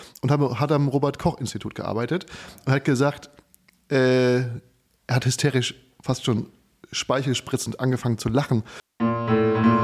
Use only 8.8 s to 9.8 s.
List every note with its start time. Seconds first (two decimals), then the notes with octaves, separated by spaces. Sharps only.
9.00 A#2
9.27 A2
9.55 A2
9.63 A#2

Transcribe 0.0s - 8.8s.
und hat am Robert-Koch-Institut gearbeitet und hat gesagt, äh, er hat hysterisch fast schon speichelspritzend angefangen zu lachen,